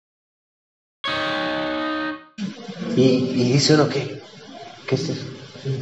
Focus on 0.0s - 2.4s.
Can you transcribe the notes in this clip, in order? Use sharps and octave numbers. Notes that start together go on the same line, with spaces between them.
D#4 C#5